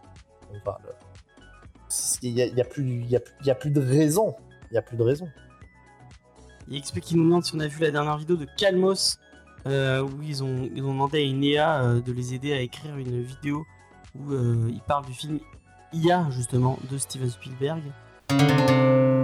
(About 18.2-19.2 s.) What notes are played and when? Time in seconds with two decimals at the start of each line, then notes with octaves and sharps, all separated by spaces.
18.29 C#3
18.39 D3
18.49 C3
18.58 D4
18.68 C3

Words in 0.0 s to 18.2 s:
enfin, il n'y a, y a, plus, y a, y a plus de raison. Il n'y a plus de raison. Il y a XP qui nous demande si on a vu la dernière vidéo de Calmos, euh, où ils ont, ils ont demandé à une IA euh, de les aider à écrire une vidéo où euh, ils parlent du film IA, justement, de Steven Spielberg.